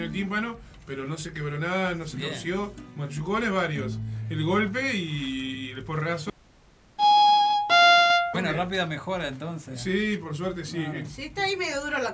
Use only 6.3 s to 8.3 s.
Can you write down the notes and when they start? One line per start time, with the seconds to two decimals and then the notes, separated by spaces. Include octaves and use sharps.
7.00 G#5
7.70 F5